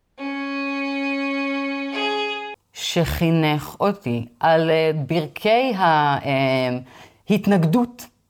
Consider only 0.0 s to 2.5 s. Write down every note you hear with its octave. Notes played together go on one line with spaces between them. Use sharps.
C#4
G#4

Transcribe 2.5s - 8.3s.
שחינך אותי על אה, ברכי ההתנגדות